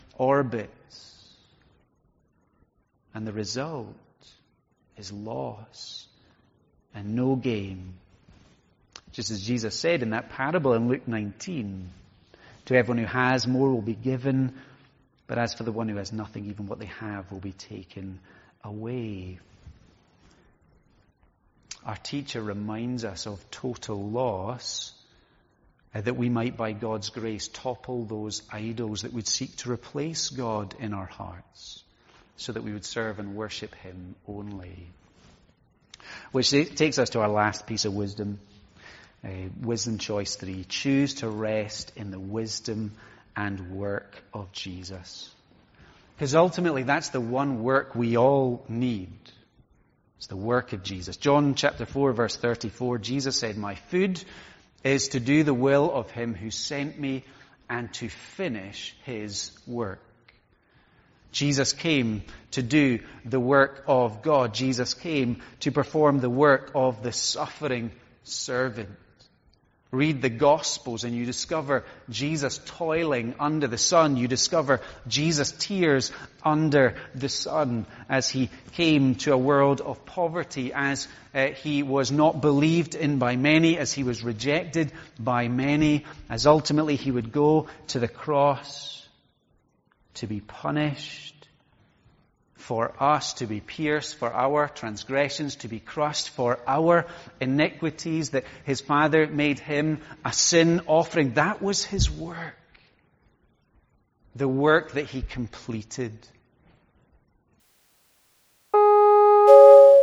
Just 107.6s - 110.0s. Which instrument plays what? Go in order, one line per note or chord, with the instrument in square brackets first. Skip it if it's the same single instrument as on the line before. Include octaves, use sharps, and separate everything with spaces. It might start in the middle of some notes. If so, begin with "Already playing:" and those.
[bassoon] G#4
[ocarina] C#5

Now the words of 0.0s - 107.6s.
orbits. And the result is loss and no gain. Just as Jesus said in that parable in Luke 19, to everyone who has, more will be given, but as for the one who has nothing, even what they have will be taken away our teacher reminds us of total loss, uh, that we might, by God's grace, topple those idols that would seek to replace God in our hearts, so that we would serve and worship Him only. Which takes us to our last piece of wisdom. Uh, wisdom choice three. Choose to rest in the wisdom and work of Jesus. Because ultimately that's the one work we all need. It's the work of Jesus. John chapter 4 verse 34, Jesus said, My food is to do the will of him who sent me and to finish his work. Jesus came to do the work of God. Jesus came to perform the work of the suffering servant. Read the Gospels and you discover Jesus toiling under the sun. You discover Jesus' tears under the sun as he came to a world of poverty, as uh, he was not believed in by many, as he was rejected by many, as ultimately he would go to the cross to be punished for us to be pierced, for our transgressions to be crushed, for our iniquities, that his Father made him a sin offering. That was his work. The work that he completed.